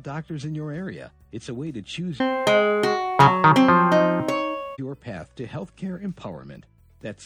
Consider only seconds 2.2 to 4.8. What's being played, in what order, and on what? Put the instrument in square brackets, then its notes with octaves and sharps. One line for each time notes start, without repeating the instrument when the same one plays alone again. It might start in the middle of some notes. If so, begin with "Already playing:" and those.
Already playing: [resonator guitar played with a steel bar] C4
G#3
F#4
[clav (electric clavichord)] C#3 [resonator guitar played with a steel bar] F#3
[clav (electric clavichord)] D#3
[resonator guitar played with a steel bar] C4
[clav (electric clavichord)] F3
[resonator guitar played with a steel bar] D#4
C#5